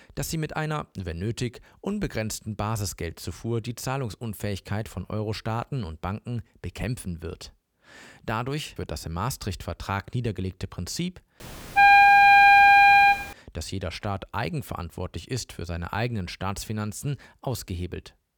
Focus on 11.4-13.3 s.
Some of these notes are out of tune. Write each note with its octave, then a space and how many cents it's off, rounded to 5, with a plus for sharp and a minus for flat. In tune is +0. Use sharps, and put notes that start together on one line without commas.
G5 +45